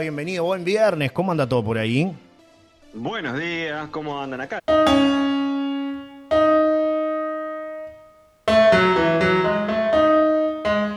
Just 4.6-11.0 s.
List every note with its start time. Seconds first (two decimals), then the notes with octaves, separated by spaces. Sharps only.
4.68 D#4
4.87 C#4
6.31 D#4
8.48 A3
8.72 F#3
8.96 E3
9.21 F#3
9.44 G#3
9.68 A3
9.93 D#4
10.65 G#3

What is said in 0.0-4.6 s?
Bienvenido. Buen viernes. ¿Cómo anda todo por ahí? Buenos días, ¿cómo andan acá?